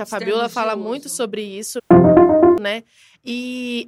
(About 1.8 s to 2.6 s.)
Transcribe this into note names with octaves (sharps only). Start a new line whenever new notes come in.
F2 C3 F3 F4
D#4
F4
D#4
F4